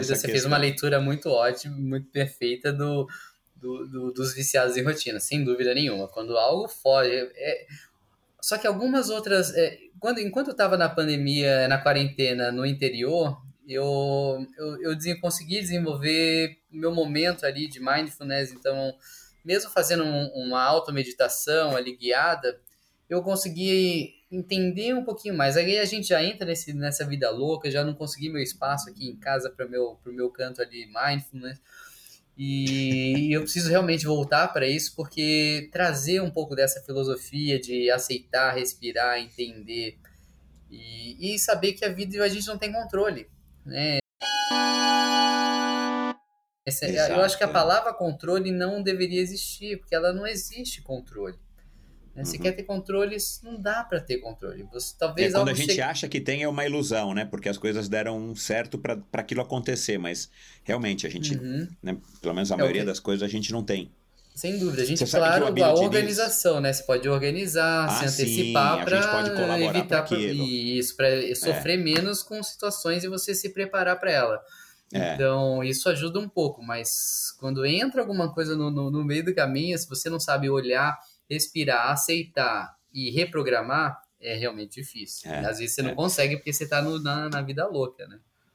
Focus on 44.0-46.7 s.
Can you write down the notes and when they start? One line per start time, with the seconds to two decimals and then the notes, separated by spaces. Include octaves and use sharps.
44.21 G#5 F#6
44.51 B3 D4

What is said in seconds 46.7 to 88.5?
Essa, eu acho que a palavra controle não deveria existir, porque ela não existe controle. Né? Você uhum. quer ter controles, não dá para ter controle. Você, talvez é, quando a gente che... acha que tem é uma ilusão, né? Porque as coisas deram certo para aquilo acontecer, mas realmente a gente, uhum. né, pelo menos a é maioria das coisas a gente não tem. Sem dúvida. A gente, claro, a organização, né? Você pode organizar, ah, se antecipar para evitar pra isso, para sofrer é. menos com situações e você se preparar para ela. É. Então, isso ajuda um pouco, mas quando entra alguma coisa no, no, no meio do caminho, se você não sabe olhar respirar, aceitar e reprogramar é realmente difícil. É, Às vezes você não é. consegue porque você está na, na vida louca, né?